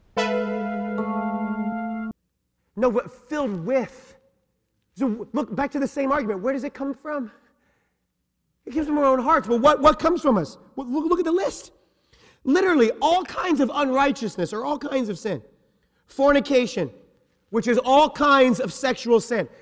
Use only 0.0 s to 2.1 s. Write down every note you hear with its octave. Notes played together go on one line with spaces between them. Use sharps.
G#3 A4 B4 E5 F5
A3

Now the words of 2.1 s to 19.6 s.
No, but filled with. So look back to the same argument. Where does it come from? It comes from our own hearts. Well, what, what comes from us? Look, look at the list. Literally, all kinds of unrighteousness or all kinds of sin. Fornication, which is all kinds of sexual sin.